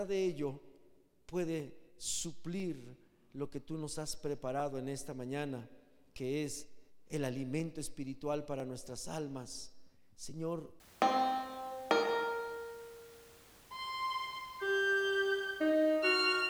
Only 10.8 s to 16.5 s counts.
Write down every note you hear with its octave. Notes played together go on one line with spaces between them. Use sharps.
C4
A#4
C6
G4 G6
D#4
F#4 F6